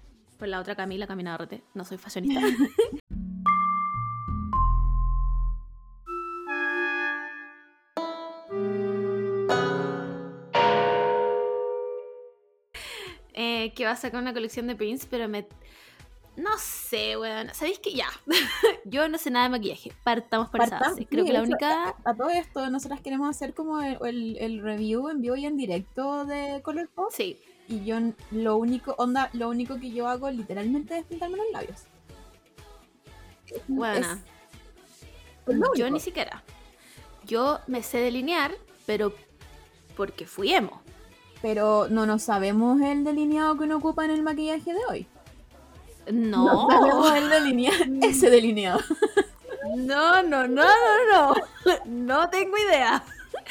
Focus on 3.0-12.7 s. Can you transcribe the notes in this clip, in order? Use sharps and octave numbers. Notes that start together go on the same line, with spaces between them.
F#3 A3
D6 C7
A#2
E2 G#3
E1 F4 C6
F4 E6
D4 G#5
E4
A#2 G#3 G4
C#3 F3 B3 G#4 F#5
G#4 B4 C#5 D5 F5 A#5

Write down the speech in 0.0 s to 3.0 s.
por la otra Cami, la Camina RT, no soy fashionista,